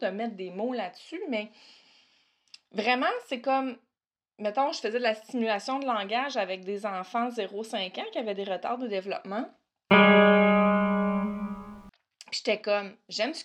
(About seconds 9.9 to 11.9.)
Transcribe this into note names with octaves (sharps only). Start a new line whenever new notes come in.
G3 G#3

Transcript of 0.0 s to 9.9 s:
de mettre des mots là-dessus, mais vraiment, c'est comme, mettons, je faisais de la stimulation de langage avec des enfants 0-5 ans qui avaient des retards de développement.